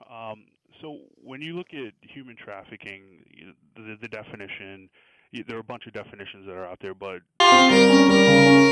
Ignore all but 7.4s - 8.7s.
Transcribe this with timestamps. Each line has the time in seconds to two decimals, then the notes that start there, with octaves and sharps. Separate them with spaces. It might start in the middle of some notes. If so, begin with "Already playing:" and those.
Already playing: F4 G4
7.52 C4
7.70 G3 A#4
7.89 C#4
8.08 G3 A#4
8.27 C#3
8.46 C#4